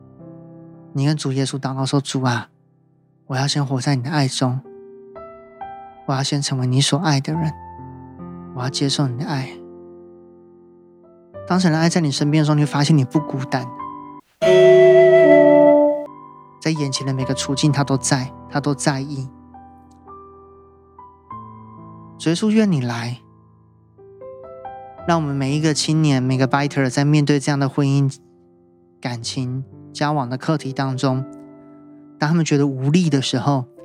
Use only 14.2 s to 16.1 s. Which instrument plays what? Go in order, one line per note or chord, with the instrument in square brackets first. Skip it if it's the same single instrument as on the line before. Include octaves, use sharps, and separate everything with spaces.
[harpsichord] D#3 F#3 [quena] E5
[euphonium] D4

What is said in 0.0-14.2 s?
你跟主耶稣祷告说：“主啊，我要先活在你的爱中，我要先成为你所爱的人，我要接受你的爱。”当神的爱在你身边的时候，你会发现你不孤单，